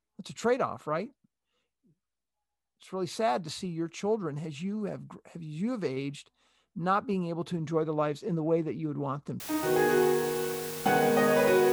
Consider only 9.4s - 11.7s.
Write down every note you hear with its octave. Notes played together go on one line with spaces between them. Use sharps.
D#4
D#3 B3 F#4
G#4
F#4
D#3 G#3 B3 F#5
D#5
C#5
B4
F#4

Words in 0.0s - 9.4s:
That's a trade-off right it's really sad to see your children as you have as you have aged not being able to enjoy their lives in the way that you would want them